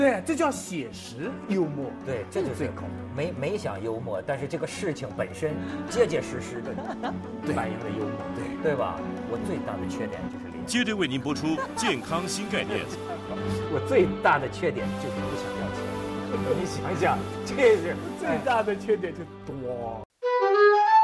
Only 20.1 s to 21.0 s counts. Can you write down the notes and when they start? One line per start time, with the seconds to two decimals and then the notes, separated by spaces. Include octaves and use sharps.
20.23 B4
20.41 G4
20.53 G#4
20.71 G#5
20.86 A5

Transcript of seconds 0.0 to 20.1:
对？这叫写实幽默。对，这就是最高的。没没想幽默，但是这个事情本身结结实实的反映了幽默，对对吧？我最大的缺点就是脸，接着为您播出健康新概念。我最大的缺点就是不想要钱。你想想，这是最大的缺点就多。